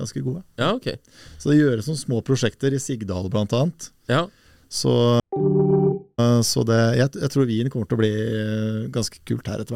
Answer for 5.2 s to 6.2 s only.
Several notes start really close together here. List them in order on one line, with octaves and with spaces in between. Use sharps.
G4 D3 F#3